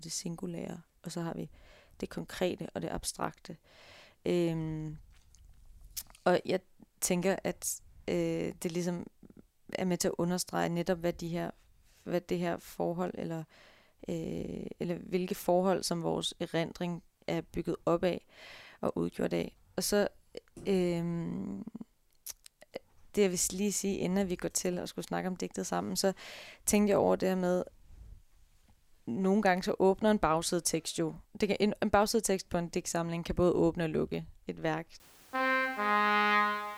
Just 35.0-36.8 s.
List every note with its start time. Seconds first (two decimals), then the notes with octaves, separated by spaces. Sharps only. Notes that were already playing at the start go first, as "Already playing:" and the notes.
35.34 C4
35.78 G#3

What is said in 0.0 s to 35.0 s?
det singulære. Og så har vi det konkrete og det abstrakte. Øhm, og jeg tænker, at øh, det ligesom er med til at understrege netop, hvad de her, hvad det her forhold, eller, øh, Øh, eller hvilke forhold, som vores erindring er bygget op af og udgjort af. Og så øh, det jeg vil lige sige, inden vi går til at skulle snakke om digtet sammen, så tænkte jeg over det her med, nogle gange så åbner en bagsidetekst jo. Det kan, en, en bagsidetekst på en digtsamling kan både åbne og lukke et værk.